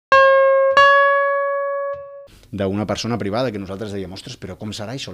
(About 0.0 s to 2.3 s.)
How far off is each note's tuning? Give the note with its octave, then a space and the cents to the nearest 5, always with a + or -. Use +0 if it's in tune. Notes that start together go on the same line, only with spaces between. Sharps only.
C#5 -45
C#5 +20